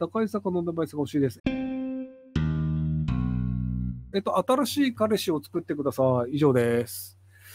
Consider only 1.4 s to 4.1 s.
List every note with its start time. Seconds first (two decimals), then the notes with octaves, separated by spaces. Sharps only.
1.46 C4
2.35 D#2
3.08 B1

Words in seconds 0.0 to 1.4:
高い坂のアドバイスが欲しいです。